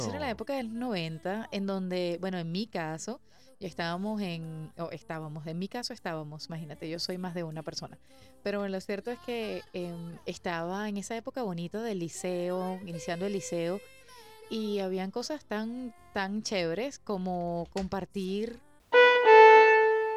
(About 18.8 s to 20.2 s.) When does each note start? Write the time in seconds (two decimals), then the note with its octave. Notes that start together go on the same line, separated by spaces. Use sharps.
18.93 B4
19.25 A4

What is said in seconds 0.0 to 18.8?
eso era la época del 90, en donde, bueno, en mi caso, ya estábamos en, o estábamos, en mi caso estábamos, imagínate, yo soy más de una persona. Pero bueno, lo cierto es que em, estaba en esa época bonita del liceo, iniciando el liceo, y habían cosas tan, tan chéveres como compartir